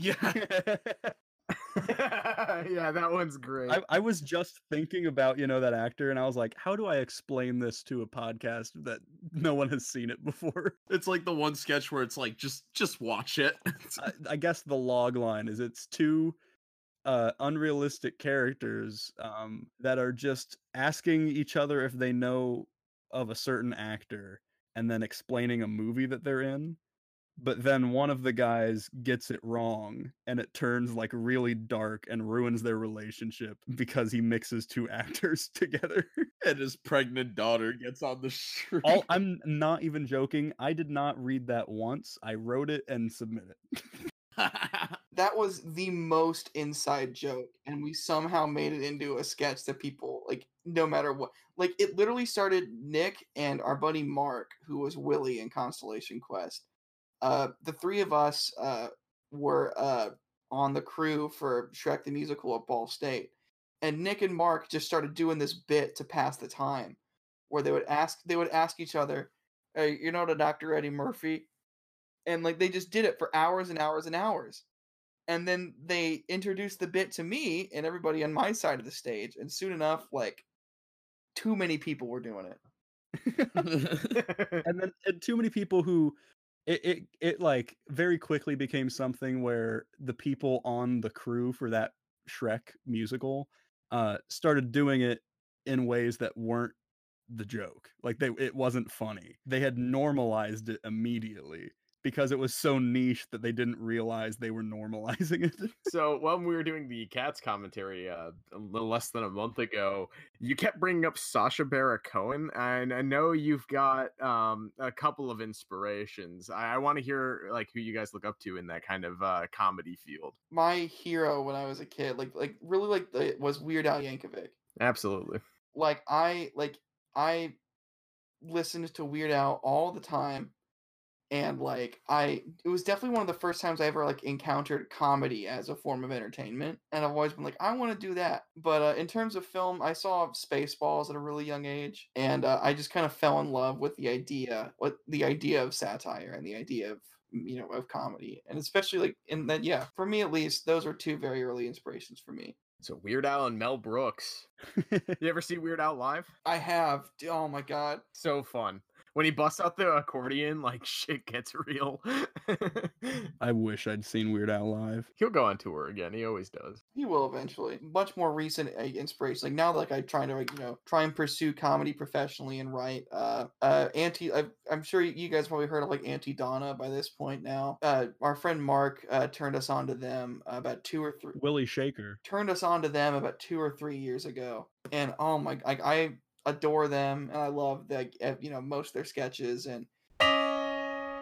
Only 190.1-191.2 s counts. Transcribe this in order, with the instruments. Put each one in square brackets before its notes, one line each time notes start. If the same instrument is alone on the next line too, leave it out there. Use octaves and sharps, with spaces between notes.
[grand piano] C#4 D#5 D6 B6 F7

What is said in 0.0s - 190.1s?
Yeah. yeah, that one's great. I, I was just thinking about you know that actor, and I was like, how do I explain this to a podcast that no one has seen it before? It's like the one sketch where it's like just just watch it. I, I guess the log line is it's two uh unrealistic characters um that are just asking each other if they know of a certain actor and then explaining a movie that they're in but then one of the guys gets it wrong and it turns like really dark and ruins their relationship because he mixes two actors together and his pregnant daughter gets on the street. all i'm not even joking i did not read that once i wrote it and submitted it That was the most inside joke, and we somehow made it into a sketch that people like. No matter what, like it literally started Nick and our buddy Mark, who was Willie in Constellation Quest. Uh, the three of us uh, were uh, on the crew for Shrek the Musical at Ball State, and Nick and Mark just started doing this bit to pass the time, where they would ask they would ask each other, "Hey, you know the Dr. Eddie Murphy?" And like they just did it for hours and hours and hours and then they introduced the bit to me and everybody on my side of the stage and soon enough like too many people were doing it and then and too many people who it, it it like very quickly became something where the people on the crew for that Shrek musical uh started doing it in ways that weren't the joke. Like they it wasn't funny. They had normalized it immediately because it was so niche that they didn't realize they were normalizing it. so when we were doing the cats commentary uh, a little less than a month ago you kept bringing up sacha baron cohen and i know you've got um, a couple of inspirations. I, I want to hear like who you guys look up to in that kind of uh, comedy field. My hero when i was a kid like like really like the, was weird al yankovic. Absolutely. Like i like i listened to weird al all the time and like i it was definitely one of the first times i ever like encountered comedy as a form of entertainment and i've always been like i want to do that but uh, in terms of film i saw spaceballs at a really young age and uh, i just kind of fell in love with the idea what the idea of satire and the idea of you know of comedy and especially like in that yeah for me at least those are two very early inspirations for me so Weird Al and Mel Brooks. you ever see Weird Al live? i have oh my god So fun. When he busts out the accordion, like shit gets real. I wish I'd seen Weird Al live. He'll go on tour again. He always does. He will eventually. Much more recent uh, inspiration. Like now, like I try to, like, you know, try and pursue comedy professionally and write. Uh, uh, Aunty. i I'm sure you guys probably heard of like Aunty Donna by this point now. Uh, our friend Mark uh, turned us on to them about two or three. Willie Shaker. Turned us on to them about two or three years ago, and oh my, like I adore them and I love the uh, you know most of their sketches and